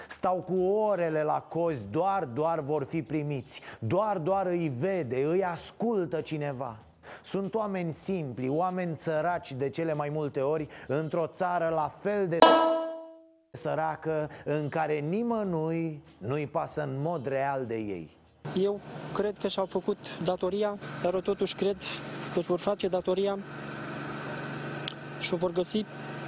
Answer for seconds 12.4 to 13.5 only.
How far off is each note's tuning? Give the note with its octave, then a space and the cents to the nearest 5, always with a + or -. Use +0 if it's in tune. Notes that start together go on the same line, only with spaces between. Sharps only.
E4 -25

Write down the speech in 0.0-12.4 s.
Stau cu orele la cozi, doar, doar vor fi primiți. Doar, doar îi vede, îi ascultă cineva sunt oameni simpli, oameni săraci de cele mai multe ori Într-o țară la fel de